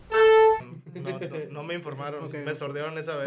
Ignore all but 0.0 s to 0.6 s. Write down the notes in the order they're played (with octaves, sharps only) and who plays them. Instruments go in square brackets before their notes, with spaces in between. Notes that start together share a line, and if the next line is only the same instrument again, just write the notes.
[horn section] A4